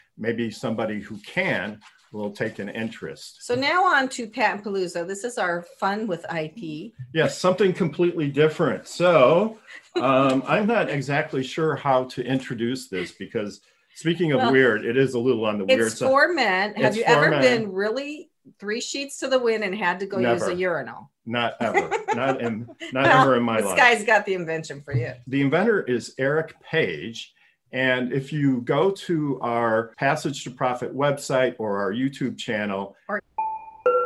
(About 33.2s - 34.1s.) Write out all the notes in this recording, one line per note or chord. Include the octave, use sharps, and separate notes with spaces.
A5
B4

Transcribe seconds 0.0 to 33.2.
maybe somebody who can will take an interest. So now on to Patent Palooza. This is our fun with IP. Yes, something completely different. So um, I'm not exactly sure how to introduce this because speaking of well, weird, it is a little on the weird side. It's for men. Have you ever men. been really three sheets to the wind and had to go Never. use a urinal. Not ever. not in not well, ever in my this life. This guy's got the invention for you. The inventor is Eric Page. And if you go to our Passage to Profit website or our YouTube channel or